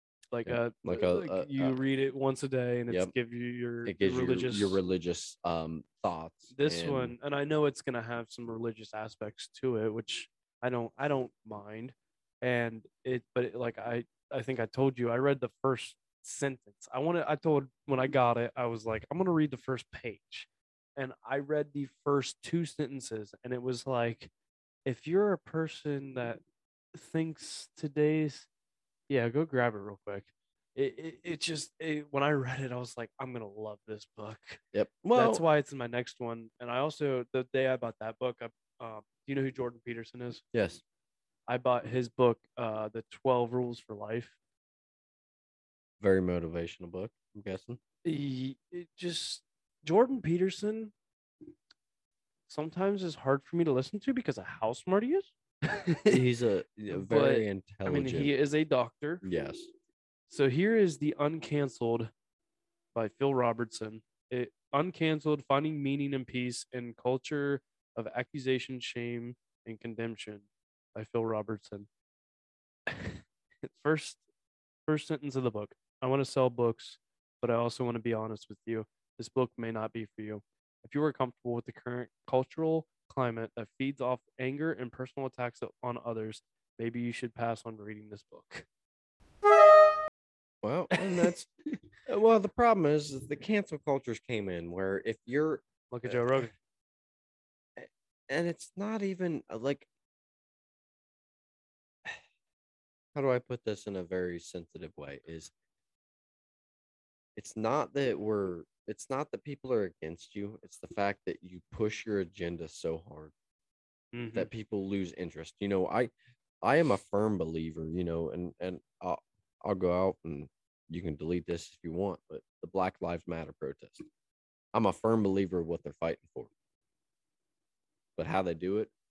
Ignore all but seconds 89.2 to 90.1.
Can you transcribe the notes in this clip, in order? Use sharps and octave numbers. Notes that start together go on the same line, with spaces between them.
G#4
E5
D#5